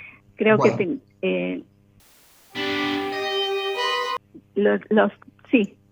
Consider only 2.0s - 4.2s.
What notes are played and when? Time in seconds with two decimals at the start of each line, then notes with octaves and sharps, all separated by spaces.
2.55 B3 D4 G4
3.12 D#5
3.76 B4 C6 D#6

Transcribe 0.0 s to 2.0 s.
Creo que eh,